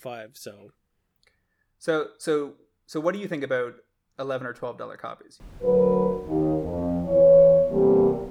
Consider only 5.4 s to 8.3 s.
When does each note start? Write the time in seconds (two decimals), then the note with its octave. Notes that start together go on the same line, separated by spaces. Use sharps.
5.61 D2 F#3 A#4 B4
6.27 D#2
6.62 F2
7.05 E2 E3 C#5
7.70 E2 C3 G3 A3 A#3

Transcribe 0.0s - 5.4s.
five. So So so so what do you think about 11 or 12 dollar copies?